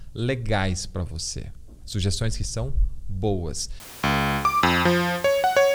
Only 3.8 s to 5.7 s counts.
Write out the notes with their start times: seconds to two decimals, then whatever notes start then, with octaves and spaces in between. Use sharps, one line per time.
4.03 C#2
4.45 D6
4.63 F2
4.85 F3
5.24 C#5
5.44 F#5
5.57 C#5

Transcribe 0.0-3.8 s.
legais para você. Sugestões que são boas.